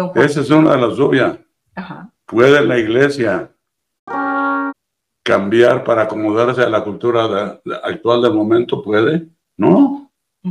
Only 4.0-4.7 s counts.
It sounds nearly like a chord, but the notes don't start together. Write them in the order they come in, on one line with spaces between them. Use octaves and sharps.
G4 A#4 C#4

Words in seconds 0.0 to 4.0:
Esa es una de las obvias. ¿Puede la iglesia